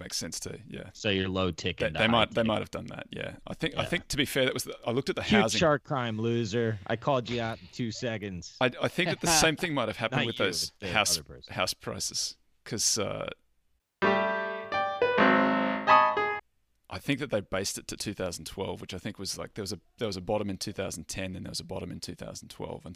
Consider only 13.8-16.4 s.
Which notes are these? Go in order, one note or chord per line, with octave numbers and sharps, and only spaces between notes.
G3 A3 G4
D5 G5
B4
G#1 F#3 C4
D#5 G#5 A5 B5 C#6 D#6
G#4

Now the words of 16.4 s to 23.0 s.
I think that they based it to 2012, which I think was like there was a there was a bottom in 2010, then there was a bottom in 2012, and